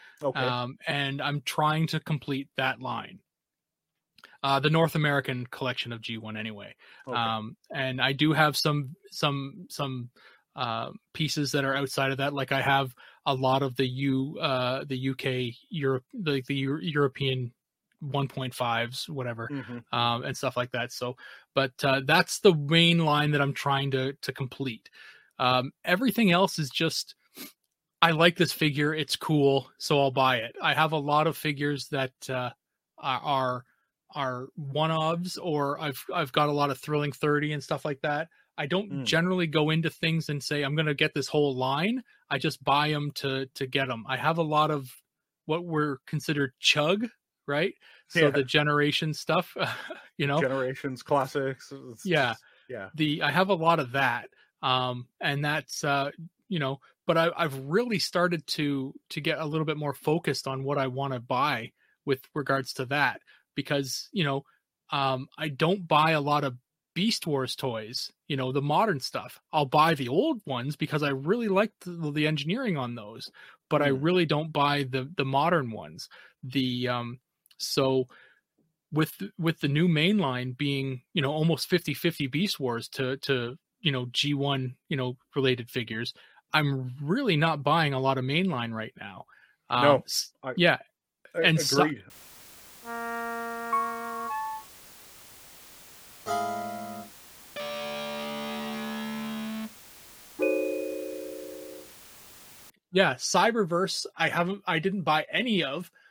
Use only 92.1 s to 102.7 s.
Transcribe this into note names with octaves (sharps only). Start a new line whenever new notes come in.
A#3
C#6
A5
A2 G#3 D#5 F5 G#5 B5
A3 D5
D#4 F#4 A4 C5 C#5 D#7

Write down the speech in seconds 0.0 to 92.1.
Okay. Um, and I'm trying to complete that line. Uh, the North American collection of G1 anyway. Okay. Um, and I do have some some some uh, pieces that are outside of that. Like I have a lot of the U uh, the UK Europe like the, the Euro- European 1.5s whatever mm-hmm. um, and stuff like that. So but uh, that's the main line that i'm trying to to complete. Um, everything else is just i like this figure. It's cool. So i'll buy it. I have a lot of figures that uh, are are one ofs or i've i've got a lot of thrilling 30 and stuff like that i don't mm. generally go into things and say i'm going to get this whole line i just buy them to to get them i have a lot of what were considered chug right? So yeah. the generation stuff, you know, generations classics. Yeah, yeah. The I have a lot of that, um, and that's uh, you know, but I, I've really started to to get a little bit more focused on what I want to buy with regards to that because you know, um, I don't buy a lot of Beast Wars toys, you know, the modern stuff. I'll buy the old ones because I really like the, the engineering on those, but mm. I really don't buy the the modern ones. The um so with with the new mainline being, you know, almost 50-50 Beast Wars to to, you know, G1, you know, related figures, I'm really not buying a lot of mainline right now. Um, no, I, yeah, and so,